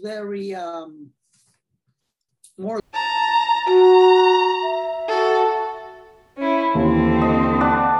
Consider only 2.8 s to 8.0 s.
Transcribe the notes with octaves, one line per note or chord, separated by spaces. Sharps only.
A5 A#5
F#4 A#5
E5
F#4 A4
C#4 E4
D#2 D3 E3 C4
D#5
D5 F#5 A5